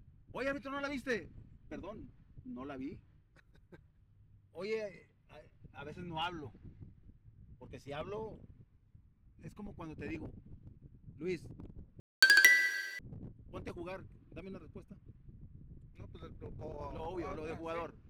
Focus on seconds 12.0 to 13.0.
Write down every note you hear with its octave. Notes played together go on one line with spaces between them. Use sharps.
G6
G#6
G6
B6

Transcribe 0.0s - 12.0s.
Oye, árbitro, ¿no la viste? Perdón, no la vi. Oye, a, a veces no hablo. Porque si hablo, es como cuando te digo, Luis,